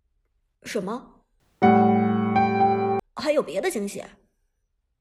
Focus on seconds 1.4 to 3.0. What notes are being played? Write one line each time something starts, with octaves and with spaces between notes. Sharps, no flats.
A2 G3 F#5
G5
G5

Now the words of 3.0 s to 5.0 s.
还有别的惊喜？”